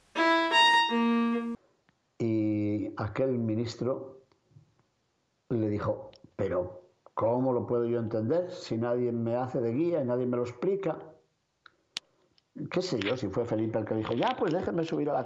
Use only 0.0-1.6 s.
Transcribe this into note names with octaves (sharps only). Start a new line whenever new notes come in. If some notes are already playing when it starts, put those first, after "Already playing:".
E4
A#5
A#3